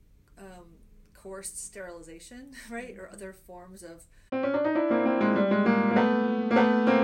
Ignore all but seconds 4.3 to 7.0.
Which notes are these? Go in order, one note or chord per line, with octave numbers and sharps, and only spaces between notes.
C4
C#4
D4
D#4
D4 E4
A#3 C4
A#3 C4
G#3
G3
G#3
G#3 A#3
A#3
A3 B3
A#3
A3 B3
A#3 C4